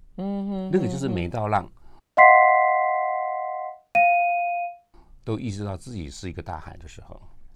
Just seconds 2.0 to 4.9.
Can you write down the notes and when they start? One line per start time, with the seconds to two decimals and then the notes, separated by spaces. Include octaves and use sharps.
2.17 D#5 F5 F#5 C6 B6 C7
3.95 F5 D#7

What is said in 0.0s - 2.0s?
嗯哼，那个就是每道浪